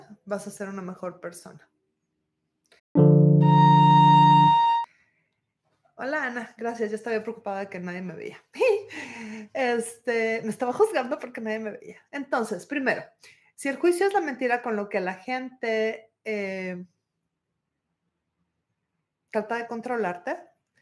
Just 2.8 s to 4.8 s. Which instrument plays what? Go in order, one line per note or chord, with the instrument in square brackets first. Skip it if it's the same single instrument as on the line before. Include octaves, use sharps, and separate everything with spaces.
[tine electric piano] D3 F3 D4
[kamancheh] A#5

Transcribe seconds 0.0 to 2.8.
vas a ser una mejor persona?